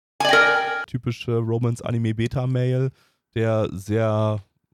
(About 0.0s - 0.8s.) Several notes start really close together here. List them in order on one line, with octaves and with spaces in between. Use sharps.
G#5 D5 G5 A#4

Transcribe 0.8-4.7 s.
typische Romance-Anime-Beta-Mail, der sehr,